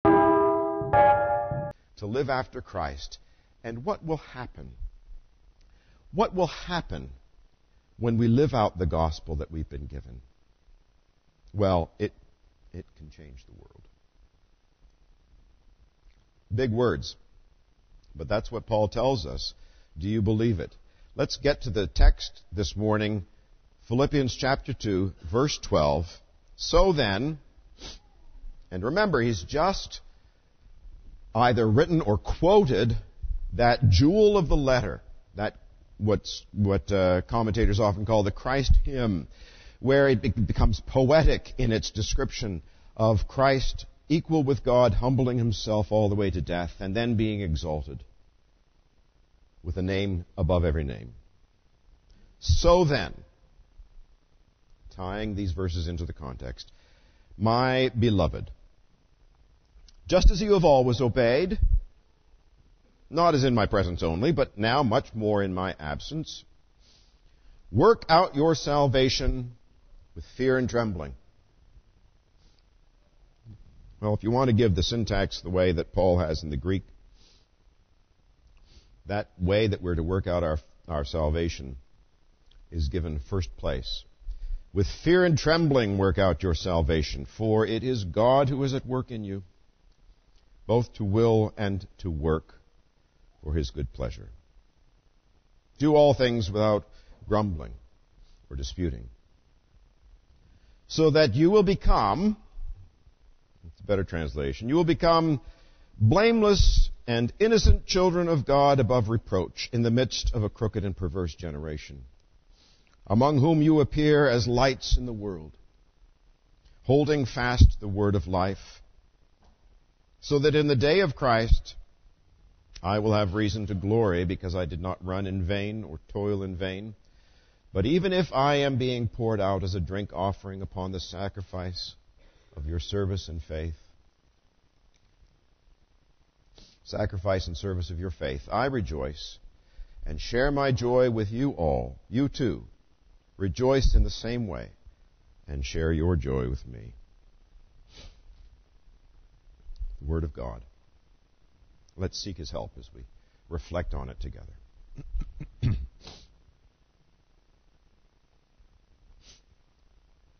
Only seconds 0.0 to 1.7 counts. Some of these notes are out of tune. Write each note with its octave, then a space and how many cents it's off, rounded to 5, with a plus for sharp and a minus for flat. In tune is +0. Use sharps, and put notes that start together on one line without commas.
E4 +0 G4 +40
D5 +0 F5 +0 G#5 +0